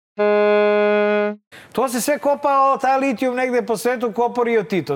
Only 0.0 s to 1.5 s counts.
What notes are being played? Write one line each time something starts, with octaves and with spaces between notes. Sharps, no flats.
G#3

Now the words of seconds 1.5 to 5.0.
To se sve kopao, taj litijum negde po svetu kopao Rio Tito.